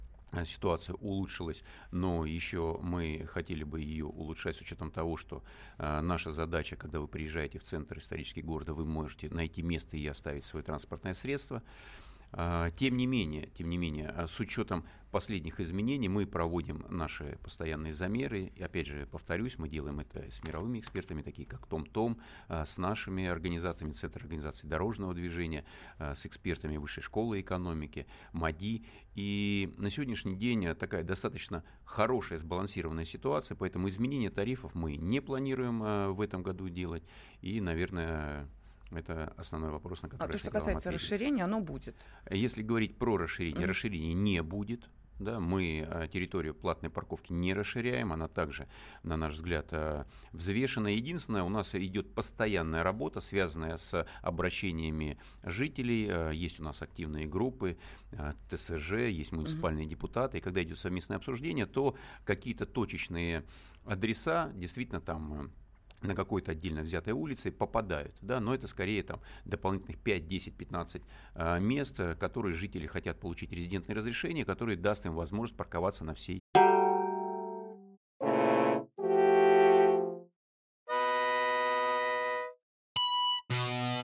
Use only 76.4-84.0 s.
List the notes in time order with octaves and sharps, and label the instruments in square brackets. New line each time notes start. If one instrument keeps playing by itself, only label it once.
[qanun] G3 [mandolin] A3 G5 [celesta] F#4 A#5 [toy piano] F#5
[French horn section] A#2 C#3 A3 E4 C5
F3 A3 F#4 G4
[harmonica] B4 D#5
[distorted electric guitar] B5
B2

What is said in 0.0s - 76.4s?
э, ситуация улучшилась, но еще мы хотели бы ее улучшать с учетом того, что э, наша задача, когда вы приезжаете в центр исторический города, вы можете найти место и оставить свое транспортное средство. Э, тем не менее, тем не менее, э, с учетом последних изменений мы проводим наши постоянные замеры. И опять же, повторюсь, мы делаем это с мировыми экспертами, такие как Том Том, а, с нашими организациями, Центр организации дорожного движения, а, с экспертами Высшей школы экономики, МАДИ. И на сегодняшний день такая достаточно хорошая, сбалансированная ситуация, поэтому изменения тарифов мы не планируем а, в этом году делать. И, наверное, это основной вопрос, на который А то, что касается расширения, оно будет. Если говорить про расширение, mm-hmm. расширения не будет. Да, мы э, территорию платной парковки не расширяем, она также, на наш взгляд, э, взвешена. Единственное, у нас идет постоянная работа, связанная с обращениями жителей. Э, есть у нас активные группы, ТСЖ, есть муниципальные mm-hmm. депутаты. И когда идет совместное обсуждение, то какие-то точечные адреса действительно там на какой-то отдельно взятой улице попадают, да, но это скорее там дополнительных 5, 10, 15 э, мест, которые жители хотят получить резидентное разрешение, которое даст им возможность парковаться на всей